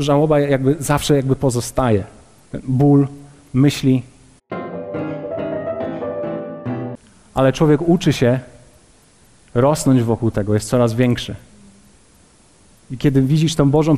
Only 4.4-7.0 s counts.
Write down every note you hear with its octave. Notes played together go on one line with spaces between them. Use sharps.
F3 G#3 C4 F4 C#5
D5
D#3 G#3 C#4 D5
D5
E5
D#3 G#3 C#4 D#5
D#5
E5
E3 A3 C4 D#5
D5
E3 A3 C4
B2 G#3 B3 E4 G4